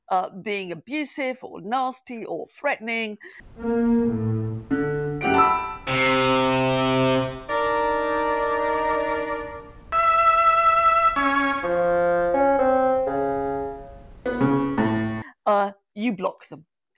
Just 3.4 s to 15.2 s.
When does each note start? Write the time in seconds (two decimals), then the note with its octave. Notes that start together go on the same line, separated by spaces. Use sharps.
3.59 A#3
4.05 A2
4.71 D3
5.21 F#2 G4 F#5 D7
5.34 A5 B5 E6
5.88 C3
7.49 D4 D#4 A#4 D5
9.92 E5
11.16 C#4
11.63 F3
12.34 C#4
12.59 C4
13.07 C#3
14.26 B3
14.40 C#3
14.78 A2